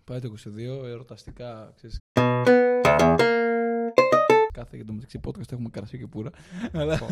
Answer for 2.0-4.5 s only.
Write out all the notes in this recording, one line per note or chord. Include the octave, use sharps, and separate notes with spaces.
B2
B3
D2
E2
A#3
C5
D#5
A4